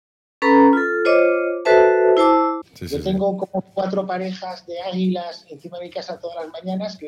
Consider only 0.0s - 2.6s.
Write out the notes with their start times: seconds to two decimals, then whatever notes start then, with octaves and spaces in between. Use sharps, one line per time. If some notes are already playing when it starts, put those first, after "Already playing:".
0.42 C#4 A4 B4 A#5 B5
0.73 F4 A4
1.05 F4 C5 C#5 D#5 D6
1.65 F#4 A4 B4 C5 E5 A5
2.17 E4 C5 A5 D6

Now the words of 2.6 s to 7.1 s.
Yo tengo como cuatro parejas de águilas encima de mi casa todas las mañanas que